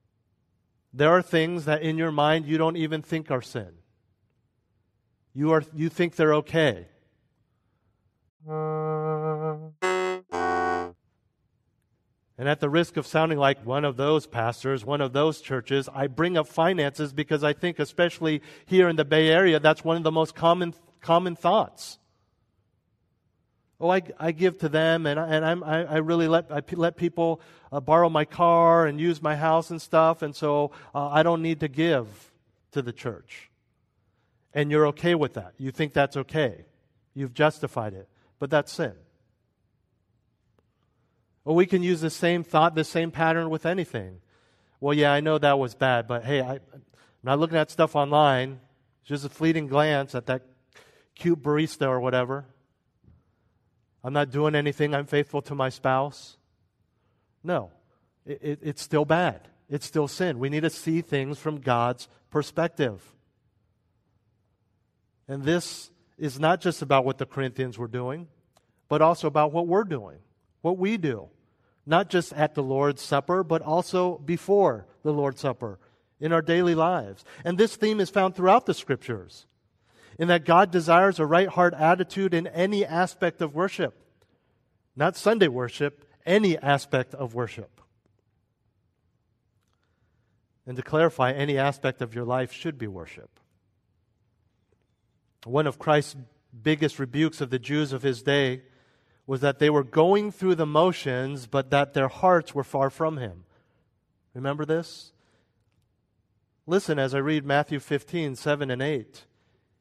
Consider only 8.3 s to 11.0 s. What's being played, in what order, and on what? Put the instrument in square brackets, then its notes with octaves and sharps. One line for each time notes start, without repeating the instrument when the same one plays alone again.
[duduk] D#3
[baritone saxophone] F#3
[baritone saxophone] F2 [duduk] F#4